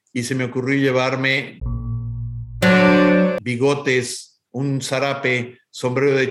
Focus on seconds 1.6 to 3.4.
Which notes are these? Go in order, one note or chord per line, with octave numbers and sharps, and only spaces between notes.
A1 A#2
D3 F#3 D4 C5 F#6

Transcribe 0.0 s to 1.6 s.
y se me ocurrió llevarme